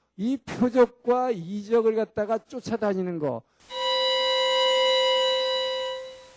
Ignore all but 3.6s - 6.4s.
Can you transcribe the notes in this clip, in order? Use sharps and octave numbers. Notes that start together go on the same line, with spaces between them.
C5 B5